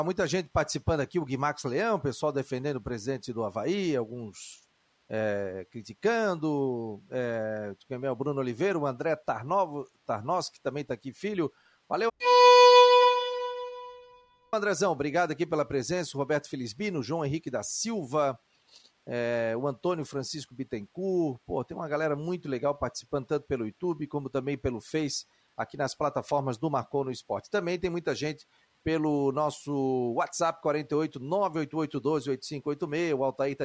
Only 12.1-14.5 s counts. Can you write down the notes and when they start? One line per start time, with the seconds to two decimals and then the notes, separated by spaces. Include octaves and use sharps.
12.23 B4